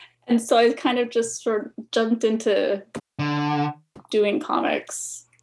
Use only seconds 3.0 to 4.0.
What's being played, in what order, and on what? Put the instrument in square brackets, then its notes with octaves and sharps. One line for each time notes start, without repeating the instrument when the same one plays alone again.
[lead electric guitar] D3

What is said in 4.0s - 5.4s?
doing comics.